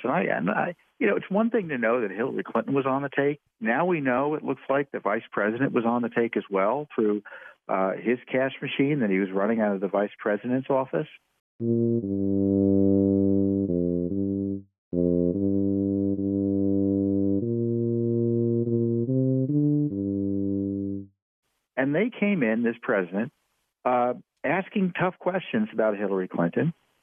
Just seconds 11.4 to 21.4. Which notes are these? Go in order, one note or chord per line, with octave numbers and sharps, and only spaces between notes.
A#2
G2
F2
G2
F2
G2
G2
A#2
A#2
C3
D3
G2